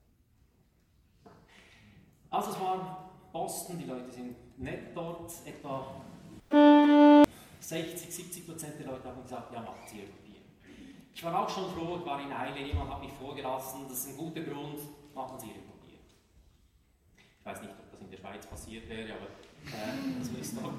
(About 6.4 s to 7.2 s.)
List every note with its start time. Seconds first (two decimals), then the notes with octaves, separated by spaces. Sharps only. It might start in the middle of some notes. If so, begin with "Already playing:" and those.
6.52 D4
6.87 D4